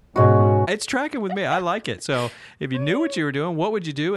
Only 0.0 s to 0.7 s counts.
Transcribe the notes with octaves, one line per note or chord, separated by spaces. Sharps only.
G#2 B2 G#3 C#4 F#4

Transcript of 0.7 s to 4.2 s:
It's tracking with me. I like it. So if you knew what you were doing, what would you do?